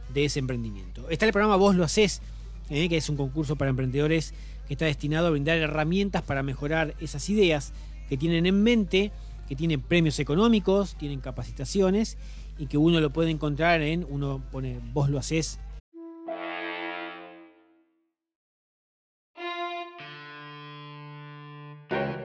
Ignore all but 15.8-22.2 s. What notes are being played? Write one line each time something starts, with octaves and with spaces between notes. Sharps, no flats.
E4
F2 E5 F5
F4
D3
C#2 E3 F#4 A#4 C#5 G5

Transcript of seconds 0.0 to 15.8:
de ese emprendimiento. Está el programa Vos lo haces, eh, que es un concurso para emprendedores que está destinado a brindar herramientas para mejorar esas ideas que tienen en mente, que tienen premios económicos, tienen capacitaciones y que uno lo puede encontrar en, uno pone vos lo haces